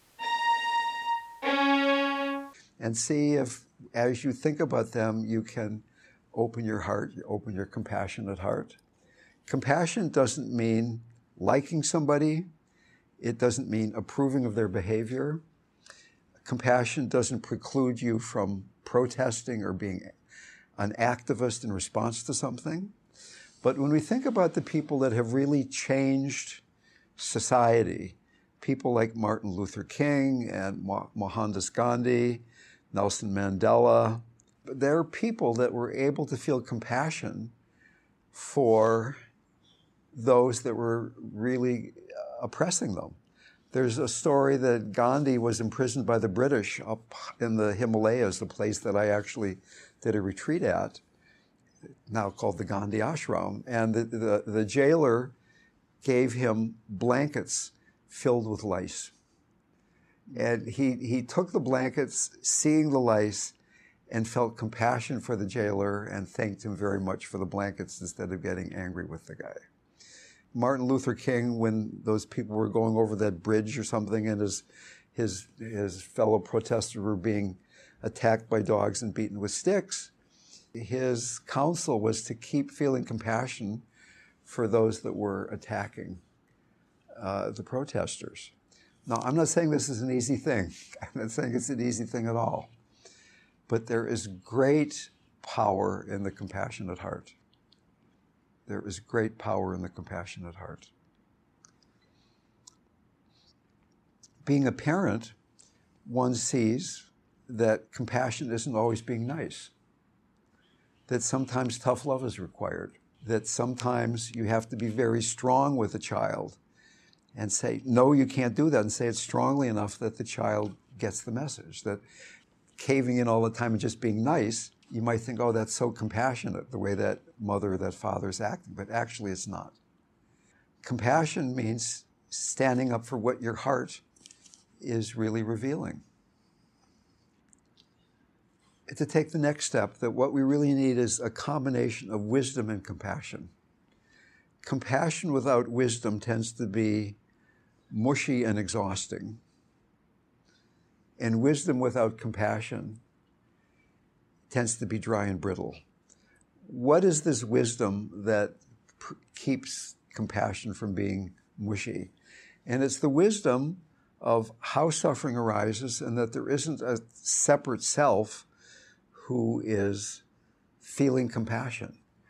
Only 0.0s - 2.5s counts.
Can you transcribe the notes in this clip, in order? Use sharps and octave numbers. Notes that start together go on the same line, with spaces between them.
A#5
C#4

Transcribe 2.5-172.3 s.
and see if, as you think about them, you can open your heart, open your compassionate heart. Compassion doesn't mean liking somebody. It doesn't mean approving of their behavior. Compassion doesn't preclude you from protesting or being an activist in response to something. But when we think about the people that have really changed society, people like Martin Luther King and Mohandas Gandhi, Nelson Mandela, there are people that were able to feel compassion for those that were really uh, oppressing them. There's a story that Gandhi was imprisoned by the British up in the Himalayas, the place that I actually did a retreat at, now called the Gandhi Ashram. And the, the, the jailer gave him blankets filled with lice. And he, he took the blankets, seeing the lice, and felt compassion for the jailer and thanked him very much for the blankets instead of getting angry with the guy. Martin Luther King, when those people were going over that bridge or something and his, his, his fellow protesters were being attacked by dogs and beaten with sticks, his counsel was to keep feeling compassion for those that were attacking uh, the protesters. Now, I'm not saying this is an easy thing. I'm not saying it's an easy thing at all. But there is great power in the compassionate heart. There is great power in the compassionate heart. Being a parent, one sees that compassion isn't always being nice, that sometimes tough love is required, that sometimes you have to be very strong with a child and say, no, you can't do that, and say it strongly enough that the child gets the message. That caving in all the time and just being nice, you might think, oh, that's so compassionate, the way that mother or that father is acting, but actually it's not. Compassion means standing up for what your heart is really revealing. To take the next step, that what we really need is a combination of wisdom and compassion. Compassion without wisdom tends to be mushy and exhausting. And wisdom without compassion tends to be dry and brittle. What is this wisdom that keeps compassion from being mushy? And it's the wisdom of how suffering arises and that there isn't a separate self who is feeling compassion.